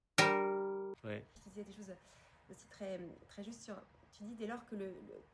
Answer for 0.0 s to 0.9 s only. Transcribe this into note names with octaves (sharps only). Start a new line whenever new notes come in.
G3 A#4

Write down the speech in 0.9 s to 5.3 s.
Ouais. Tu disais des choses aussi très, très justes sur, tu dis dès lors que le,